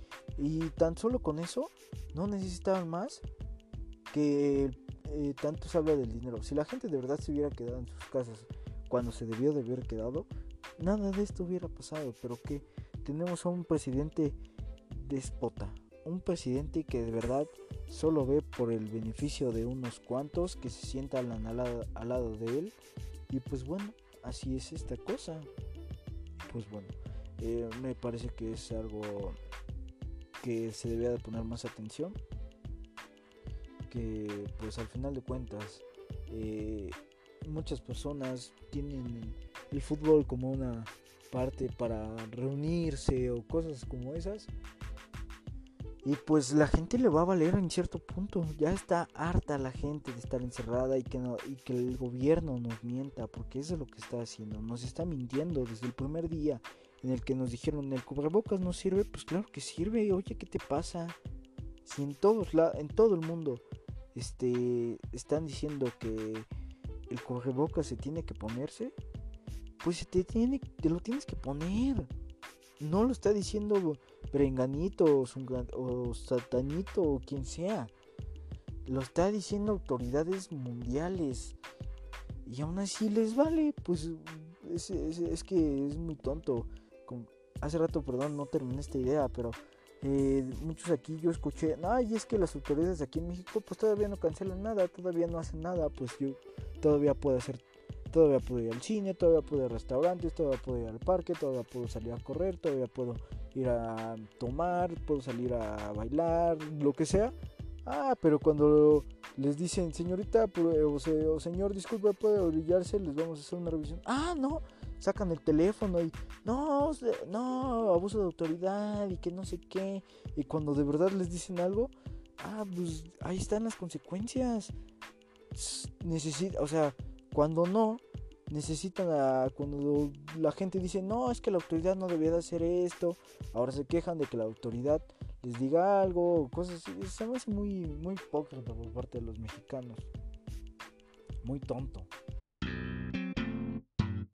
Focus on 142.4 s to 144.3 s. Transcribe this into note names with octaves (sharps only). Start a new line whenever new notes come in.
B1 F2
F#3 C4
D#1 A#2 A3 C4
F#2 A2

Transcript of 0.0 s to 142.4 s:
y tan solo con eso no necesitaban más que eh, tanto se habla del dinero. Si la gente de verdad se hubiera quedado en sus casas cuando se debió de haber quedado, nada de esto hubiera pasado. Pero que tenemos a un presidente despota. Un presidente que de verdad solo ve por el beneficio de unos cuantos que se sientan al lado, al lado de él. Y pues bueno, así es esta cosa. Pues bueno, eh, me parece que es algo que se debería de poner más atención. Que pues al final de cuentas eh, muchas personas tienen el fútbol como una parte para reunirse o cosas como esas. Y pues la gente le va a valer en cierto punto. Ya está harta la gente de estar encerrada y que, no, y que el gobierno nos mienta, porque eso es lo que está haciendo. Nos está mintiendo desde el primer día en el que nos dijeron el cubrebocas no sirve. Pues claro que sirve. Oye, ¿qué te pasa? Si en, todos en todo el mundo este, están diciendo que el cubrebocas se tiene que ponerse, pues te, tiene, te lo tienes que poner. No lo está diciendo Brenganito o, Satanito o quien sea. Lo está diciendo autoridades mundiales. Y aún así les vale. Pues es, que es muy tonto. hace rato, perdón, no terminé esta idea, pero eh, muchos aquí yo escuché, ay, es que las autoridades aquí en México pues todavía no cancelan nada, todavía no hacen nada, pues yo todavía puedo hacer Todavía puedo ir al cine, todavía puedo ir a restaurantes, todavía puedo ir al parque, todavía puedo salir a correr, todavía puedo ir a tomar, puedo salir a bailar, lo que sea. Ah, pero cuando les dicen, señorita o, señor, disculpe, puede orillarse, les vamos a hacer una revisión. Ah, no, sacan el teléfono y no, no, abuso de autoridad y que no sé qué. Y cuando de verdad les dicen algo, ah, pues ahí están las consecuencias. Necesita, o sea, cuando no, necesitan a, cuando la gente dice, no, es que la autoridad no debía de hacer esto, ahora se quejan de que la autoridad les diga algo, cosas así. Se me hace muy, muy hipócrita por parte de los mexicanos. Muy tonto,